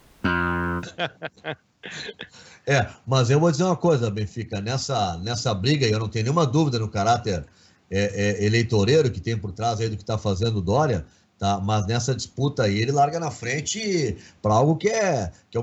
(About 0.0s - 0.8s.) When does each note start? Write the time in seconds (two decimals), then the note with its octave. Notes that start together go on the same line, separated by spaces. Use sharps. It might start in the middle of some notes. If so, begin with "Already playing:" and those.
0.24 F2